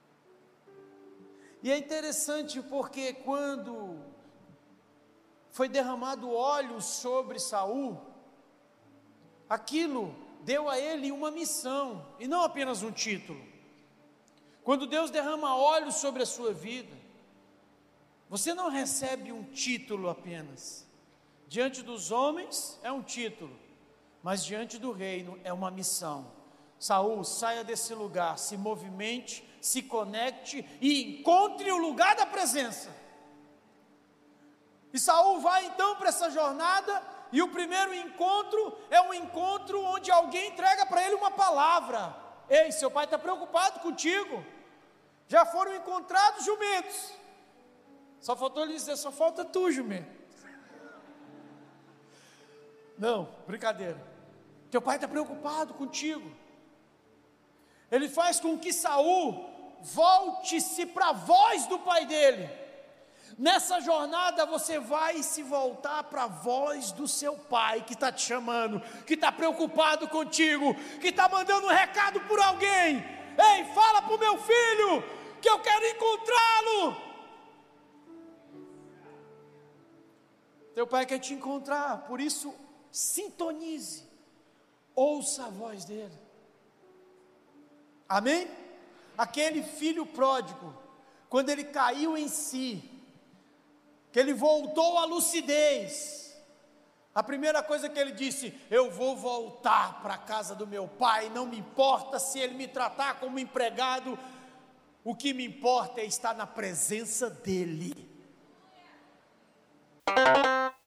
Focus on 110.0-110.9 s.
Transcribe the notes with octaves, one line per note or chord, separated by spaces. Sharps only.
G3
C4
C3
C#4
C4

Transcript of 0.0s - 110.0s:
E é interessante porque quando foi derramado óleo sobre Saul, aquilo deu a ele uma missão e não apenas um título. Quando Deus derrama óleo sobre a sua vida, você não recebe um título apenas. Diante dos homens é um título, mas diante do reino é uma missão. Saul, saia desse lugar, se movimente, se conecte e encontre o lugar da presença. E Saul vai então para essa jornada, e o primeiro encontro é um encontro onde alguém entrega para ele uma palavra. Ei, seu pai está preocupado contigo. Já foram encontrados jumentos. Só faltou ele dizer, só falta tu, jumento. Não, brincadeira. Teu pai está preocupado contigo. Ele faz com que Saul volte-se para a voz do pai dele. Nessa jornada você vai se voltar para a voz do seu pai que está te chamando, que está preocupado contigo, que está mandando um recado por alguém. Ei, fala para o meu filho que eu quero encontrá-lo. Teu pai quer te encontrar, por isso sintonize ouça a voz dele. Amém? Aquele filho pródigo, quando ele caiu em si, que ele voltou à lucidez, a primeira coisa que ele disse: Eu vou voltar para a casa do meu pai, não me importa se ele me tratar como empregado, o que me importa é estar na presença dele.